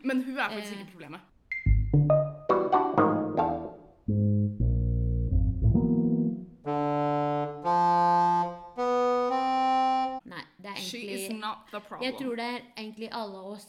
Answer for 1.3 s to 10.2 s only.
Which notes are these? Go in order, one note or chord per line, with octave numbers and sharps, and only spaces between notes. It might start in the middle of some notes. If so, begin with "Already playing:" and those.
C7
G#1
D3
D#5
E3 G3 B3 F#4
D4 E4 F#4 G4 D5 F#5
A1 G#2 D#3 F3 A#3 F5
E2 D4 A4 F5 A5
G#2
A#1
G#1 F2
A#1 A2
E3 F#3 A#3 B3
D3
F3
B3
C4